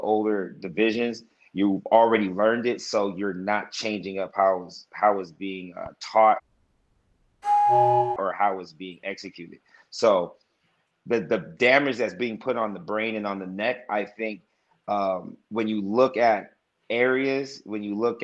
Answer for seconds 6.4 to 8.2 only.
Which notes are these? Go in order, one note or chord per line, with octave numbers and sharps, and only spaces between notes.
G#5
B2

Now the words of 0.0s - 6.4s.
older divisions, you've already learned it, so you're not changing up how it's, how it's being uh, taught